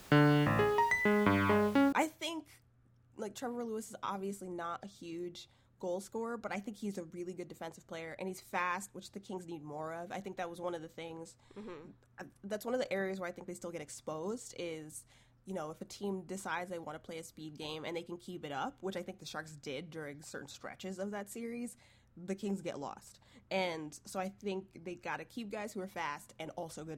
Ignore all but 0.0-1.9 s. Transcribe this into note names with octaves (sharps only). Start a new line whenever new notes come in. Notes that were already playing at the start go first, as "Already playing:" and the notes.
D3
A1
G#4
A#5
B6
G#3
G2
G#3
C#4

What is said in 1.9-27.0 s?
I think like Trevor Lewis is obviously not a huge goal scorer, but I think he's a really good defensive player and he's fast, which the Kings need more of. I think that was one of the things. uh, That's one of the areas where I think they still get exposed is. You know, if a team decides they want to play a speed game and they can keep it up, which I think the Sharks did during certain stretches of that series, the Kings get lost. And so I think they got to keep guys who are fast and also good